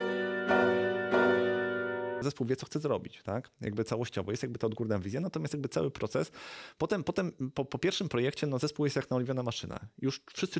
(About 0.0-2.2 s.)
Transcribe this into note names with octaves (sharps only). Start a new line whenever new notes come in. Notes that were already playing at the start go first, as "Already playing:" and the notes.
Already playing: G3 B3 F#4 A#4 D5
G3 B3 F#4 A#4 D5
G3 B3 F#4 A#4 D5